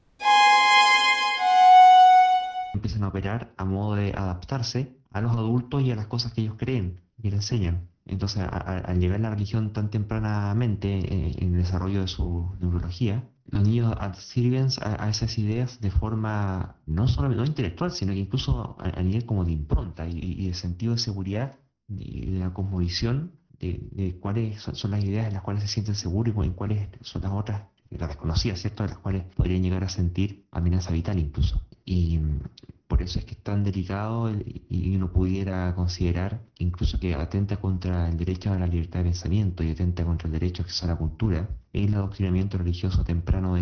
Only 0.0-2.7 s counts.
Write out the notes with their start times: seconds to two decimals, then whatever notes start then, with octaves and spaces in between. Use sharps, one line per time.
0.22 G#5 C6
1.39 F#5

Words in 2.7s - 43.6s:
empiezan a operar a modo de adaptarse a los adultos y a las cosas que ellos creen y le enseñan. Entonces, al llegar la religión tan tempranamente eh, en el desarrollo de su neurología, los niños sirven a, esas ideas de forma no solo no intelectual, sino que incluso a, nivel como de impronta y, de sentido de seguridad y de la cosmovisión de, cuáles son, las ideas en las cuales se sienten seguros y cuáles son las otras, las desconocidas, ¿cierto?, de las cuales podrían llegar a sentir amenaza vital incluso. Y por eso es que es tan delicado y uno pudiera considerar incluso que atenta contra el derecho a la libertad de pensamiento y atenta contra el derecho a la cultura el adoctrinamiento religioso temprano de